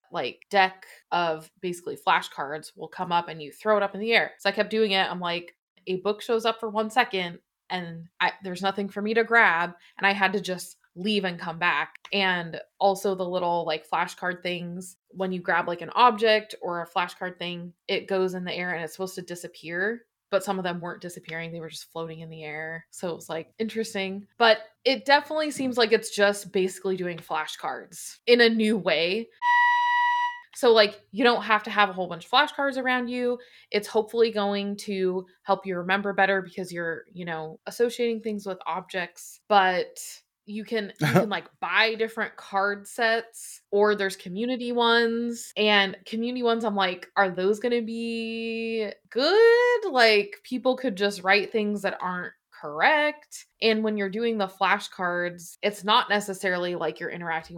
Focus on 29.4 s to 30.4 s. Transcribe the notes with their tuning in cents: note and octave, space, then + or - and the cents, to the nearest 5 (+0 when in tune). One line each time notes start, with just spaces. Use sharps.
B5 -30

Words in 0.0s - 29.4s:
like deck of basically flashcards will come up and you throw it up in the air. So I kept doing it. I'm like, a book shows up for one second and I, there's nothing for me to grab. And I had to just leave and come back. And also the little like flashcard things, when you grab like an object or a flashcard thing, it goes in the air and it's supposed to disappear. but some of them weren't disappearing. They were just floating in the air. So it was like interesting. But it definitely seems like it's just basically doing flashcards in a new way.